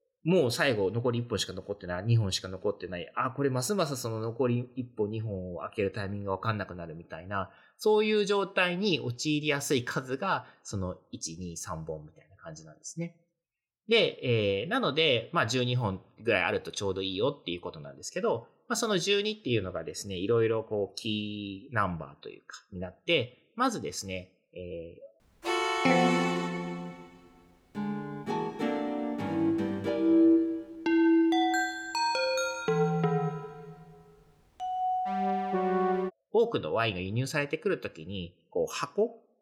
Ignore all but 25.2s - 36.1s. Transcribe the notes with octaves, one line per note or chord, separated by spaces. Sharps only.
F4 F#4 A4
F3 B3 C4
D3 G#3
E3 A#3 F#4 G#4 G#5 A5
A#3 C4 D4 F#4 A4 A#4
E2 G2 D#3 E3 C#4
G2 G3 B3 C4
E4 G4 A#4 D5 F5 G#5
E4
F#5
G6
A#5
C5
F6
E3
D#3
F#5
G3
F#3 F#4